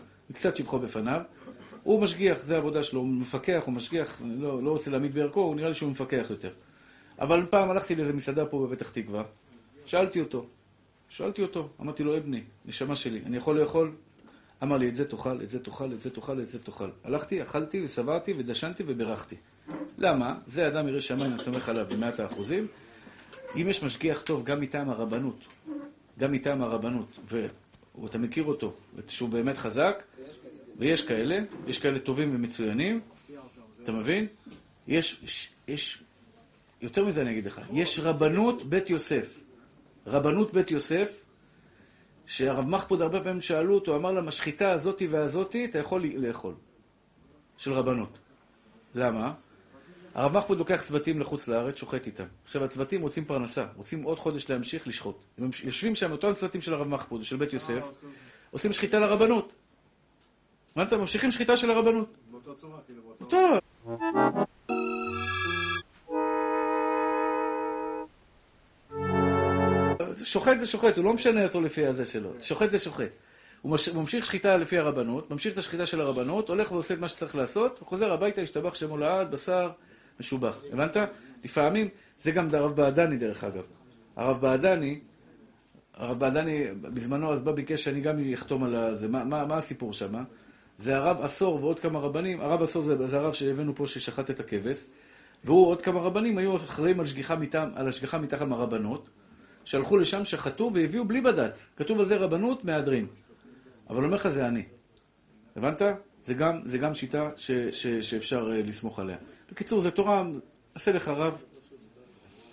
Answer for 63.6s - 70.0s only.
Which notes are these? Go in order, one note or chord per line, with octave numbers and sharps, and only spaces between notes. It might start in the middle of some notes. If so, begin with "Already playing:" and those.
A#2
E4 A5
C3 A3 C#4 D#4 G4
E3 G3 G#3 B3
A#3 E4 F#4 F#5 E6
F#2 D6 G#6
F3
D#4 A4 B4 G#5
F#2 C#3 A4